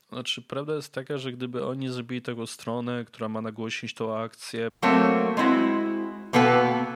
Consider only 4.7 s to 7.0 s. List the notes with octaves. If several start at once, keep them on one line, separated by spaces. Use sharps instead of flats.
F#3 A3 A#3 C4 C#5
G#3 C4 E4 F#4
B2 A#3 B3 A4 B4 G5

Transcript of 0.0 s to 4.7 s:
Znaczy, prawda jest taka, że gdyby oni zrobili taką stronę, która ma nagłośnić tą akcję